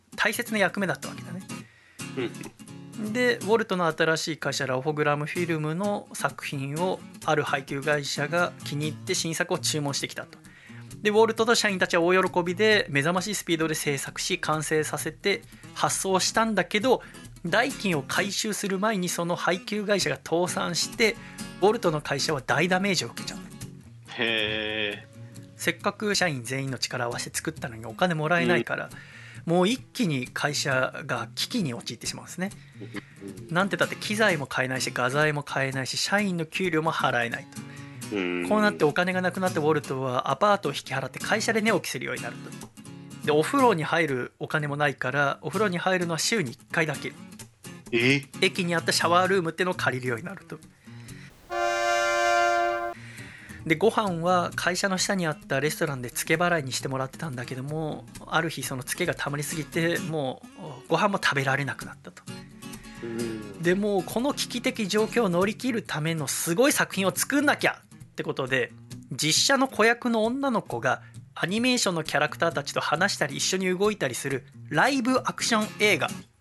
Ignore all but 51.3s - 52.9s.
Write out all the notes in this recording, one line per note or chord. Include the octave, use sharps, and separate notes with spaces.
F4 D5 F5 G5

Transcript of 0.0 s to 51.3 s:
大切な役目だったわけだね。でウォルトの新しい会社ラフォグラムフィルムの作品をある配給会社が気に入って新作を注文してきたと。でウォルトと社員たちは大喜びで目覚ましいスピードで制作し完成させて発送したんだけど代金を回収する前にその配給会社が倒産してウォルトの会社は大ダメージを受けちゃうへえ。せっかく社員全員の力を合わせて作ったのにお金もらえないから、もう一気に会社が危機に陥ってしまうんですね。なんてだって機材も買えないし画材も買えないし社員の給料も払えないと。うん。こうなってお金がなくなってウォルトはアパートを引き払って会社で寝起きするようになると。でお風呂に入るお金もないからお風呂に入るのは週に1回だけ。え？駅にあったシャワールームってのを借りるようになると